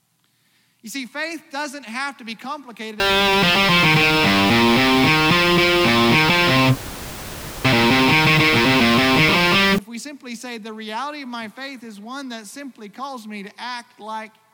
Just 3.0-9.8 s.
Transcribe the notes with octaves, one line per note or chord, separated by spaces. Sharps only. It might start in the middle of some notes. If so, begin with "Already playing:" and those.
Already playing: G3
F3
G3
F3
D#3
D#3
G2
A#2
C3
D#3
F3
F3
A#2
D#3
F3
C3
C3
A#2
C3
D#3
D#3
D#3
A#2
C3
A#2
C3
D#3
G3
F3
G3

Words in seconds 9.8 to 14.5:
If we simply say the reality of my faith is one that simply calls me to act like